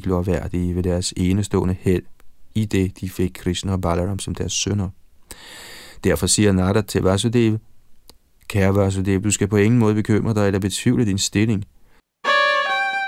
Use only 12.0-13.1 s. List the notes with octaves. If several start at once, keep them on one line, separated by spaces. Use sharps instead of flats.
C#5 D5
G5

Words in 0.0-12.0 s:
glorværdige ved deres enestående held, i det de fik Krishna og Balaram som deres sønner. Derfor siger Narad til Vasudeva, Kære Vasudeva, du skal på ingen måde bekymre dig eller betvivle din stilling–